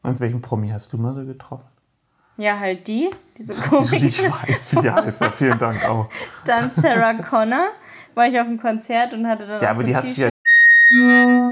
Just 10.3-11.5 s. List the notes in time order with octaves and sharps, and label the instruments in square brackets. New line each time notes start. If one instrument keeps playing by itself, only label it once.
[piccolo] A#6
[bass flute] B3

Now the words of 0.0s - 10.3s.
Und welchen Promi hast du mal so getroffen? Ja, halt die, diese Die du nicht Komikerin. weißt, wie die heißt. Ja, vielen Dank auch. Dann Sarah Connor. War ich auf einem Konzert und hatte dann Ja, aber so die hast du ja